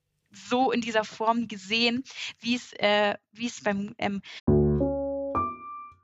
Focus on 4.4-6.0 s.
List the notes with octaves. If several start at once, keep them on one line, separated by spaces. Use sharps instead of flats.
D2
C#4
D6